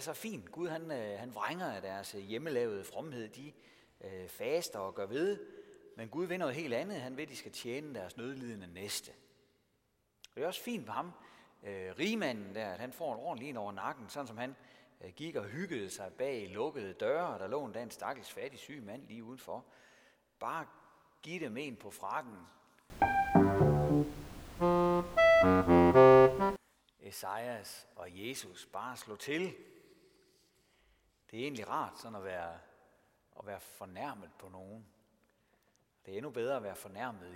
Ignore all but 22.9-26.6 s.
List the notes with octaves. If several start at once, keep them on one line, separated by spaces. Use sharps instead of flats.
G5
G2
D2
D3
F3
E5
F#2
F2
C3
G3